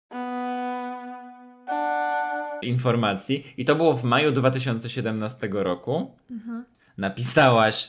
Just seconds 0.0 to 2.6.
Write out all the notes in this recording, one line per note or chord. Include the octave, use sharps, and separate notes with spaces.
B3
D4 F#5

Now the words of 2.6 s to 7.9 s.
informacji. I to było w maju 2017 roku. Mhm. Napisałaś,